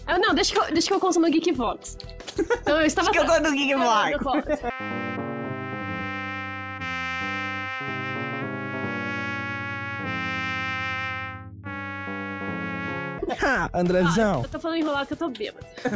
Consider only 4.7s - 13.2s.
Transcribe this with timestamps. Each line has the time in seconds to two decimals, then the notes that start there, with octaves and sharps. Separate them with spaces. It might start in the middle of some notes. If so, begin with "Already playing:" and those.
Already playing: C4
4.80 G#2
4.90 G2 A#2
5.17 A#2 C#3 C4
5.44 G#2 C3
5.72 G#2
5.81 G2
5.88 F2 G#2
5.98 G2
6.80 F2 C4
7.21 G2
7.81 C#3
7.87 G#2 C3
8.15 A#2 C#3
8.32 C#3
8.42 G#2 C3 C#4
8.73 C3
8.83 G2 A#2
9.99 G2
10.04 F2 G#2 C4
11.66 G2 C#4
12.07 G2
12.40 G2
12.48 F2 G#2
12.88 C#3 F3